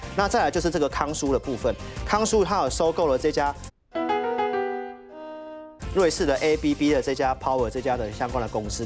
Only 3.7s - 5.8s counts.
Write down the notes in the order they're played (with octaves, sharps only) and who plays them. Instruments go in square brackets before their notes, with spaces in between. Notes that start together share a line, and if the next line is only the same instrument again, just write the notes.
[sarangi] B3 [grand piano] E4
[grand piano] G#4
A#4
G#4
G4
[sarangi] D#4